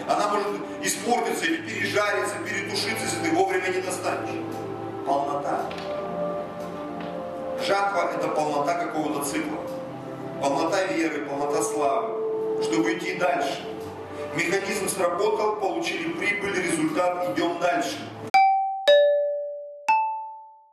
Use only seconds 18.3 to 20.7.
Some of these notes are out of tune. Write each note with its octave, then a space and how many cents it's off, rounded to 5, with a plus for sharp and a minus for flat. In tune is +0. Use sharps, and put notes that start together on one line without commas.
G5 -20
D5 -20
A5 +0